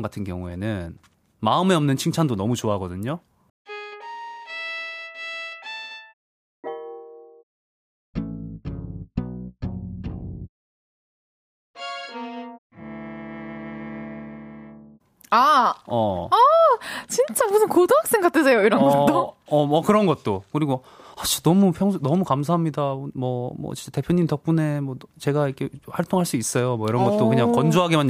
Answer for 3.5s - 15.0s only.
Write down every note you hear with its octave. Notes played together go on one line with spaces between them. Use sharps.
G#4
A#5
E5
E5
A5
F4 G4 A#4 D#5 G5 C#6
G#1 E3 A3 C#4
G#1 F2 C#3
B1 B2 F#3 B3
G1 F2 A#2 F#3
F#1 B1 F2
C#5 F5 F6 G#6 C#7
A#3 B3
D2 E3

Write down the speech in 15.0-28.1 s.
아, 어. 진짜 무슨 고등학생 같으세요, 이런 것도. 어, 어, 뭐 그런 것도. 그리고, 아, 진짜 너무 평소, 너무 감사합니다. 뭐, 뭐, 진짜 대표님 덕분에 뭐, 제가 이렇게 활동할 수 있어요. 뭐 이런 것도 어. 그냥 건조하게만